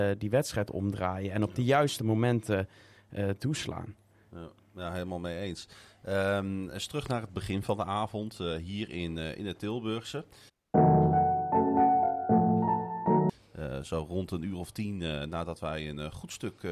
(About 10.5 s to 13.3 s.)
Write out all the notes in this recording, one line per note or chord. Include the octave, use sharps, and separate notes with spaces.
F2 C3 D#3 F#3 A3 F#5
F#5
F#2 C#3 A3 A5
F#5
F5
A2 F3 A3 F#5
A#5
A5
D#3 F#3 A3 A#5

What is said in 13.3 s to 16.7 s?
Eh, zo rond een uur of tien eh, nadat wij een eh, goed stuk eh,